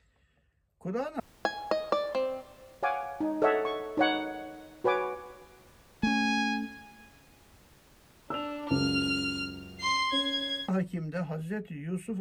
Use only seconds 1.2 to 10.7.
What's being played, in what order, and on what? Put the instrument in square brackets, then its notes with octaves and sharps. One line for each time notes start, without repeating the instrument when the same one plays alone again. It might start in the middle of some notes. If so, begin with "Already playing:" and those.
[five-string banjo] G#5
D#5
D5
C4
[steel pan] C#5 F5 F#5 G#5 D6
D#4
A4 C#5 D#5 E5 F#5
C#6
D#4 C#5 F#5
F#4 B4 C#5 G#5 D6
[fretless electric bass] A3 C#4 [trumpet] G#5
[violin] D4 [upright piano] E6 F7
[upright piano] C#2 F#2 [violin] F6
[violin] C6 C7
[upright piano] C#4 [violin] G#6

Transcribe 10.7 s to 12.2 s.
Hakim'de Hazreti Yusuf